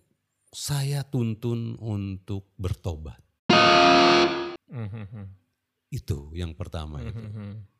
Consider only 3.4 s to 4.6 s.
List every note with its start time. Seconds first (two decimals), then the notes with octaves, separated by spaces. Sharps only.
3.50 F4 D#5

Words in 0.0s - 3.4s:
saya tuntun untuk bertobat.